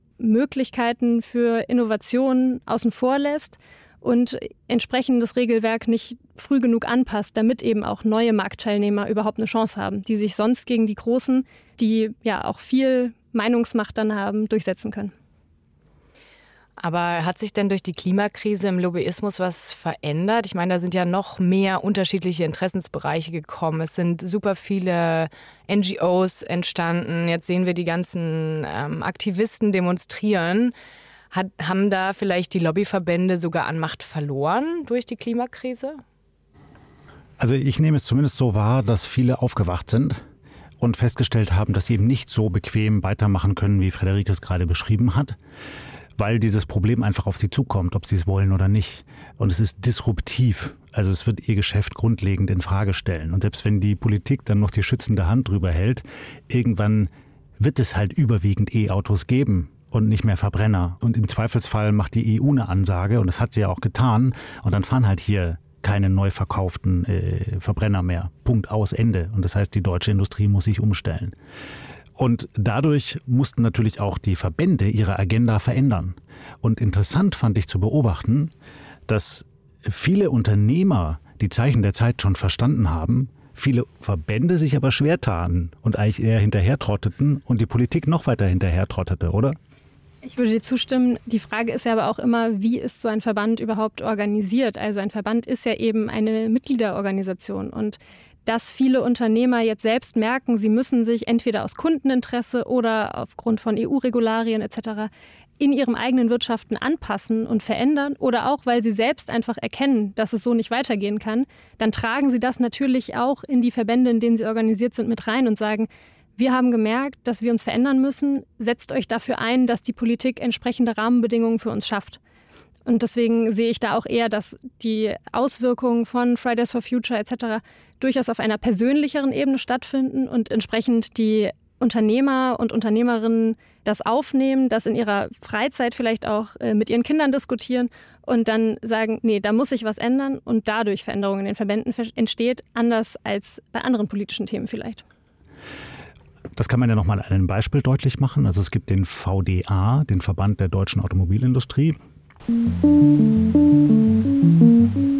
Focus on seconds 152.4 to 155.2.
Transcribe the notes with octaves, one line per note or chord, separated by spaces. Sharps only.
A#3
F2
D4
D3
A3
F2
D4
D3
A3
G2
C#4
E3
A#3
G2
C#4